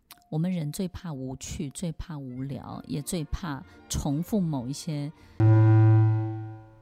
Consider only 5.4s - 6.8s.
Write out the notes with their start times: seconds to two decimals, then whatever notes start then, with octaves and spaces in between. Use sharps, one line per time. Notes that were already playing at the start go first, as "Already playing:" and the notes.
Already playing: A2